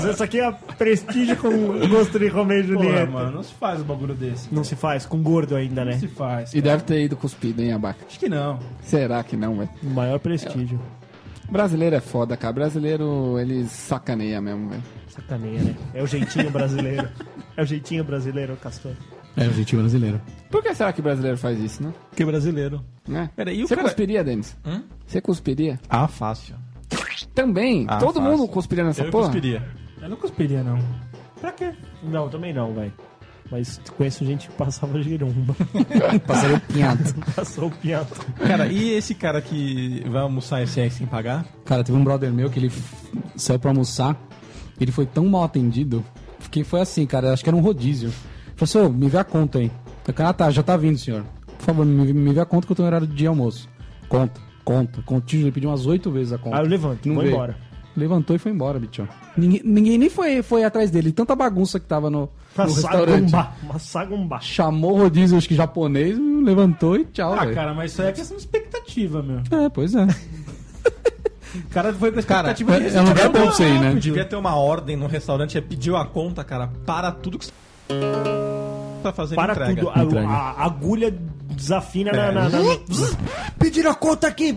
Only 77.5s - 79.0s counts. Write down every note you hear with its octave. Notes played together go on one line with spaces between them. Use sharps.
C#3
G#3
A3
G#3